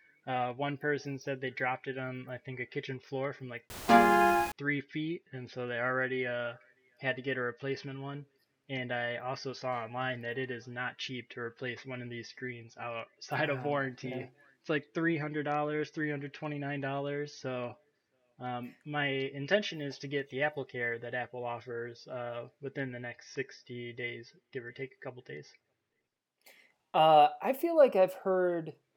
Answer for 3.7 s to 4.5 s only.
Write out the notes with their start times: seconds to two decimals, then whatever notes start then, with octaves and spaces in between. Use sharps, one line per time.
3.89 A#2 G3 A#3 F4 G#4 D5 F5 G#5